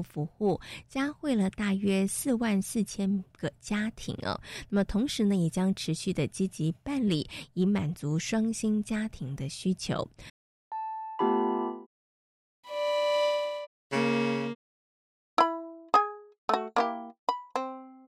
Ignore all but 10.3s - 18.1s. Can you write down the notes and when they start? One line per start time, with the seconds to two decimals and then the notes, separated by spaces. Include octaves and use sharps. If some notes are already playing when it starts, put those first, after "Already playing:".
10.72 A5
11.19 A3 B3 F4 G4 A5 B5
12.69 D5 B5
13.92 C#3 A#3
15.38 E4 B5
15.94 G#4 G#5
16.49 A3 F#4
16.76 A#3 E4 G4
17.29 B5
17.56 C4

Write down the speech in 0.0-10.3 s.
服务加惠了大约四万四千个家庭哦，那么同时呢，也将持续的积极办理，以满足双薪家庭的需求。